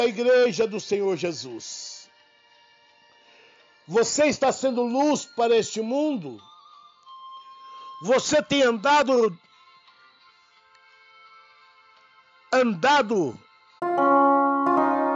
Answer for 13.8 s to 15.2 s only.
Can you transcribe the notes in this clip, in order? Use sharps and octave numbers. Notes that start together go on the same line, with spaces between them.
F4
C#4
F4
D#4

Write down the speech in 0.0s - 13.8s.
da igreja do Senhor Jesus: Você está sendo luz para este mundo? Você tem andado andado